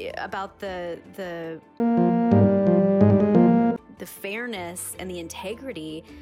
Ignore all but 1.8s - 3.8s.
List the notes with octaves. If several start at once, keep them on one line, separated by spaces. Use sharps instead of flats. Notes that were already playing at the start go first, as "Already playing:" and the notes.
Already playing: A#3
F3
G#2 G3
F3
G#2 G#3
G3
G#3
F3 A#3